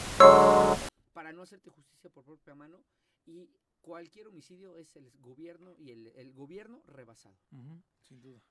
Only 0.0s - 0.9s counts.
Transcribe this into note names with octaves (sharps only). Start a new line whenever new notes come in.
D3 F#3 G#3 C#5 D#5 C6 C#6 E6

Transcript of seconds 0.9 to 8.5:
para no hacerte justicia por propia mano y cualquier homicidio es el gobierno y el, el gobierno rebasado. Sin duda.